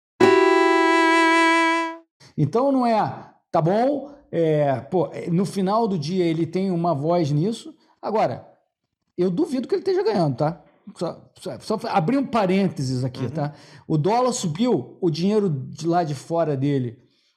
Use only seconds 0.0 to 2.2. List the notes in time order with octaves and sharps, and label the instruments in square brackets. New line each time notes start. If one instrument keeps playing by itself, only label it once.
[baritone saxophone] E4 [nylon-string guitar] F#4 G4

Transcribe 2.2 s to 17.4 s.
Então não é, tá bom, é, pô, no final do dia ele tem uma voz nisso. Agora, eu duvido que ele esteja ganhando, tá? Só, só, só abrir um parênteses aqui, tá? O dólar subiu, o dinheiro de lá de fora dele